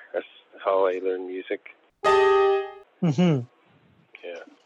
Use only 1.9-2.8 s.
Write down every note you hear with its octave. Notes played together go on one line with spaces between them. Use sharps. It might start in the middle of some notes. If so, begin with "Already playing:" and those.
G4 G#4 D#5 A5